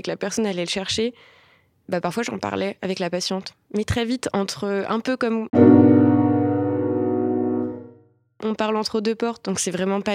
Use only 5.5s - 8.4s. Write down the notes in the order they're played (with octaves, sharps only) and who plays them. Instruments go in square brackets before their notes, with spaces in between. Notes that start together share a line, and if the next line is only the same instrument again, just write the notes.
[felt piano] G#2 B2 D4 F#4 A#4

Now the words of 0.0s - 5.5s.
et que la personne allait le chercher, bah, parfois j'en parlais avec la patiente. Mais très vite, entre un peu comme